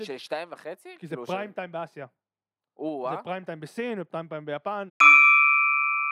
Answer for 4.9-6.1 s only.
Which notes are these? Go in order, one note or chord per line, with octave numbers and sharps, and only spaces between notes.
D6 E6 D7 D#7